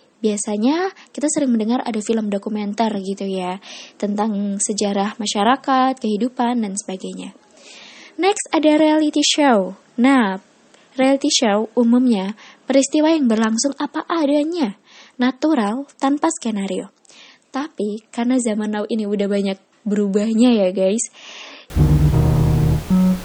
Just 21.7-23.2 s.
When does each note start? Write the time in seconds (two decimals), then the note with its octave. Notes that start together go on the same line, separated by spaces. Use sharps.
21.76 B1 E2 D3 D#3
22.13 D1 D#2 B2 D#3
22.90 F#3